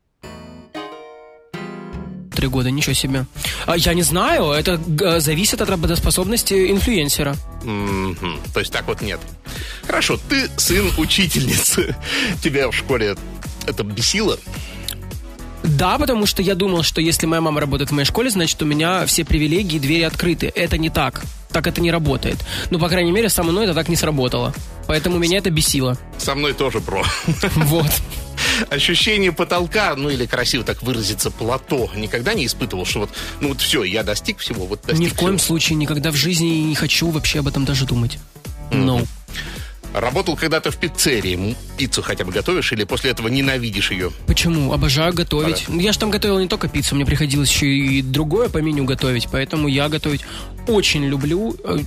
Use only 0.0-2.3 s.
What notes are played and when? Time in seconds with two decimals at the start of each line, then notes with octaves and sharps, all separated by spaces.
0.24 B1 E2 B2 A3 D#4 F#4
0.75 D#4 F4 G#4 D5 D#5 F#5 C6
0.92 A#4
1.54 B2 E3 F3 G3 G#3 F4
1.93 D2 F#3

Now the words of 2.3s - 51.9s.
три года, ничего себе. А, я не знаю, это э, зависит от работоспособности инфлюенсера. Мгм. То есть так вот нет. Хорошо, ты сын учительницы. Тебя в школе это бесило? Да, потому что я думал, что если моя мама работает в моей школе, значит, у меня все привилегии двери открыты. Это не так. Так это не работает. Ну, по крайней мере, со мной это так не сработало. Поэтому меня это бесило. Со мной тоже, бро. Вот. Ощущение потолка, ну или красиво так выразиться, плато, никогда не испытывал, что вот, ну вот все, я достиг всего, вот достиг Ни в коем всего. случае никогда в жизни не хочу вообще об этом даже думать. No. Работал когда-то в пиццерии, пиццу хотя бы готовишь или после этого ненавидишь ее? Почему? Обожаю готовить. Ну, Я же там готовил не только пиццу, мне приходилось еще и другое по меню готовить, поэтому я готовить очень люблю, э,